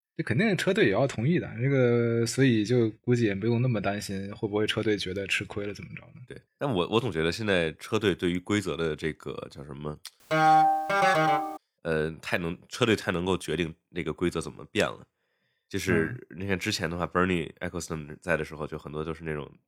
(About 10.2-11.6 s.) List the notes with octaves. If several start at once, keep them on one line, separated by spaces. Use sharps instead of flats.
D#3
G3
F#3
D#3
D3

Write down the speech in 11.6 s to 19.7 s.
呃，太能车队太能够决定那个规则怎么变了。就是你看之前的话，Bernie Eccleston 在的时候，就很多都是那种